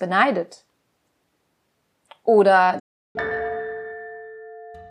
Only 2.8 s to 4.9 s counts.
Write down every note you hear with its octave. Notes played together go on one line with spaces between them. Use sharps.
A4 F5 A6